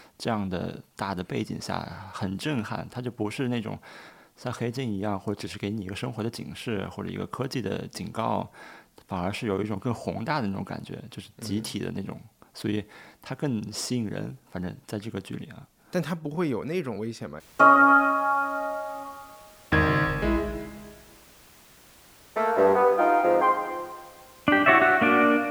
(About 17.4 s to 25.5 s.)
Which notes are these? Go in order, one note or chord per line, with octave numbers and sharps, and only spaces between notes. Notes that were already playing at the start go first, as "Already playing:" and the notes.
C#4 D#5
G#1 E2 D#3 G#6
C#3
F1
A#1 G#3 E4
A3 A#3
G2
B3
D#4 F4 F5 G5
G#2 F3 G#3 C4
G5 C6
D4 G4
E4 F#4 C#5 D5 E5
F#4
A#3 D4 D5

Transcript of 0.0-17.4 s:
这样的大的背景下，很震撼。它就不是那种像黑镜一样，或者只是给你一个生活的警示，或者一个科技的警告，反而是有一种更宏大的那种感觉，就是集体的那种，所以它更吸引人。反正在这个剧里啊，但它不会有那种危险嘛？